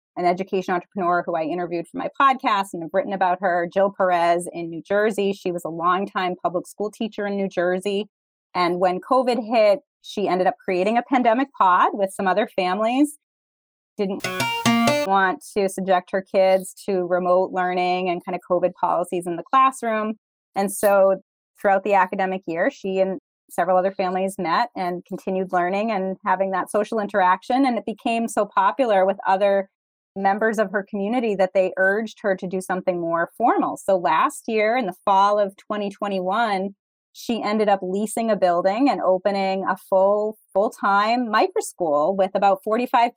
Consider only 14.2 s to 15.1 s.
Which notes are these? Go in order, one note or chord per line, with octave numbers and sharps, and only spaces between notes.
F#3
A#4
A#3
D4